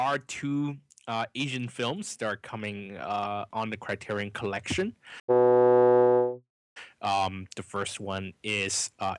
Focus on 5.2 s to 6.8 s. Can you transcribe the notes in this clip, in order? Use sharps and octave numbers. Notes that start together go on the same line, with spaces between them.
B2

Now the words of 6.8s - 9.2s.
Um, the first one is uh,